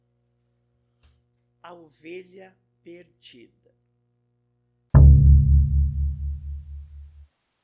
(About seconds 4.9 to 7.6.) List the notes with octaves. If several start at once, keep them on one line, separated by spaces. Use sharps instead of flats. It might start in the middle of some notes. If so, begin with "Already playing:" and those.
D1 C#2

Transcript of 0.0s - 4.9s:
A ovelha perdida.